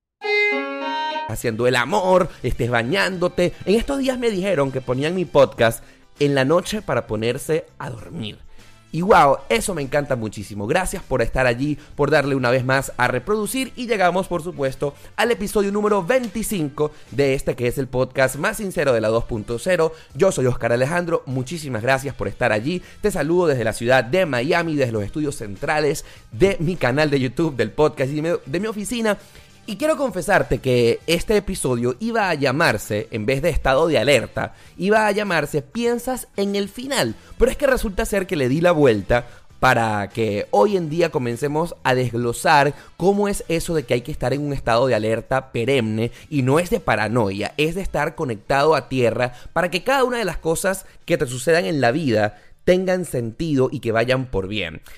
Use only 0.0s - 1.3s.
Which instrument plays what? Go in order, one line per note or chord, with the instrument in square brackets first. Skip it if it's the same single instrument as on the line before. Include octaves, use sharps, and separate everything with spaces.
[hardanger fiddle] G#4
C#4
D#4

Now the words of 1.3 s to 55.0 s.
haciendo el amor, estés bañándote. En estos días me dijeron que ponían mi podcast en la noche para ponerse a dormir. Y wow, eso me encanta muchísimo. Gracias por estar allí, por darle una vez más a reproducir y llegamos por supuesto al episodio número 25 de este que es el podcast más sincero de la 2.0. Yo soy Oscar Alejandro, muchísimas gracias por estar allí. Te saludo desde la ciudad de Miami, desde los estudios centrales de mi canal de YouTube, del podcast y de mi oficina. Y quiero confesarte que este episodio iba a llamarse, en vez de estado de alerta, iba a llamarse Piensas en el final. Pero es que resulta ser que le di la vuelta para que hoy en día comencemos a desglosar cómo es eso de que hay que estar en un estado de alerta perenne y no es de paranoia, es de estar conectado a tierra para que cada una de las cosas que te sucedan en la vida tengan sentido y que vayan por bien.